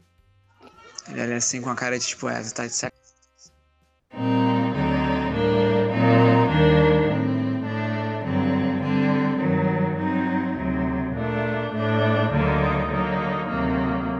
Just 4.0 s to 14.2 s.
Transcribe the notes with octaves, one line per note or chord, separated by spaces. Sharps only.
A#2 G3 C4 D#4
D2 D3 F#3 C4 D#4
A2 G3 A#3 D4
A#2 F#3 C4 D#4
D#2 D#3 G3 A#3 D4
A2 G3 C4
A2 A3 D4
G2 D3 F#3 C4
D3 G3 C4
G2 D#3 F#3
G2 F#3 C4 D#4
D2 C3 F#3
A#2 A3 D4
A2 A3 D4
D2 D3 F#3 A#3 D#4
D3 F#3 A#3 D#4
D2 C3 D#3 F#3 A#3